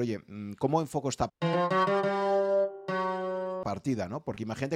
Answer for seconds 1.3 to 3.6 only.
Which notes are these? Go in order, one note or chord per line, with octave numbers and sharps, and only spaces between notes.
E3
F3
F#3
G3
G3
F#3